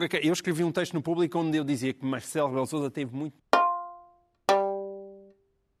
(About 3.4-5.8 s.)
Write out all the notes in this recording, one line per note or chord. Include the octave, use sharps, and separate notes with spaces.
F4
G3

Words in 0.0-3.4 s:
eu escrevi um texto no público onde eu dizia que Marcelo Rebelo Sousa teve muito